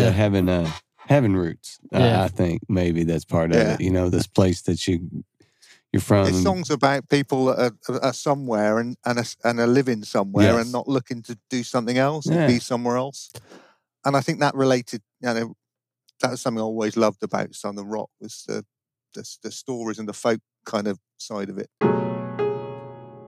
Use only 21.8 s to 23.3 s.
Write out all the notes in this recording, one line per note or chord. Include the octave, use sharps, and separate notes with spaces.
B2 F#3 A3 G#4
G#4